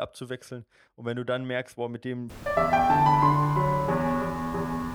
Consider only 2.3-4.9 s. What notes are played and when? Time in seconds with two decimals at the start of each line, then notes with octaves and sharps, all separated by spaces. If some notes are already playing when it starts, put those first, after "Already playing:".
2.46 D5
2.57 E2 E5
2.73 G5
2.90 D3 A5
3.06 B5
3.22 D3 C6
3.56 F#3 B5
3.88 E2
4.21 E2
4.54 E2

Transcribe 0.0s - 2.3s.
abzuwechseln. Und wenn du dann merkst, boah, mit dem